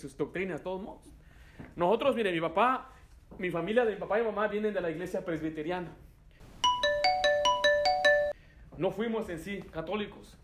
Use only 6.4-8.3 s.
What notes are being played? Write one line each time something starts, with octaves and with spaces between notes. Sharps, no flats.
B5
D5
F#5
D5
B5
D5
F#5
D5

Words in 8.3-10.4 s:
no fuimos en sí católicos.